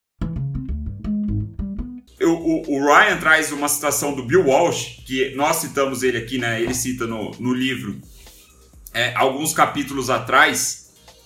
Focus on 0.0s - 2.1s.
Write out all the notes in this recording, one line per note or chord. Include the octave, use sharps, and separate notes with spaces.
E3
C#3
C4
D2
G2
G#3
G#1
E2
G3
B3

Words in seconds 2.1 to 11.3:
eu, o, o, Ryan traz uma citação do Bill Walsh, que nós citamos ele aqui, né? Ele cita no, no livro é, alguns capítulos atrás,